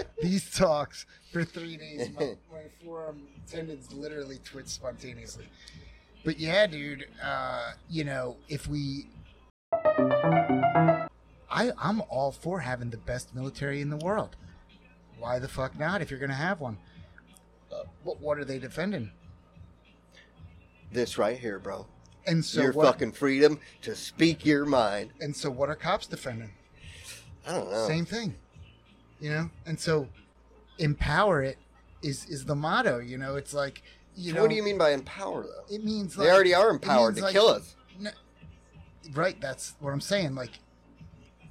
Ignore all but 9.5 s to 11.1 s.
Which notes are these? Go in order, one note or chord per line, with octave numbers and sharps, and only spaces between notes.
E5
D#5
C3 D5
D5
E3 D5
F#5
F5
C3 F#5
F5
E3 F5
E5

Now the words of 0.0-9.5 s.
these talks for three days. My, my forearm tendons literally twitch spontaneously. But yeah, dude. Uh, you know, if we,